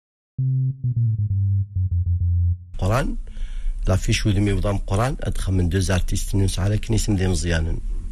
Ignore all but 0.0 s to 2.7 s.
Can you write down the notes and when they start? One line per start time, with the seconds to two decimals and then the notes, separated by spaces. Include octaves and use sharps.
0.39 C3
0.84 B2
0.96 A#2
1.07 A2
1.19 G#2
1.30 G2
1.76 F#2
1.91 F2
2.06 F2
2.20 F2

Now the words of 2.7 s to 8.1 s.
قران لافيش ودمي وضام قرآن أدخل من دو زارتيست نوس على كنيسم دي مزيان.